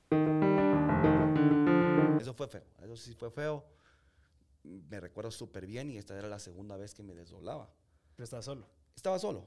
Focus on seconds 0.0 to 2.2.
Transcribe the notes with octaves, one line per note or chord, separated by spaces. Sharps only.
D#3
D#3
G3
D4
D#2
F1
D#3
D#3
D3
D3
F3
D3
D#3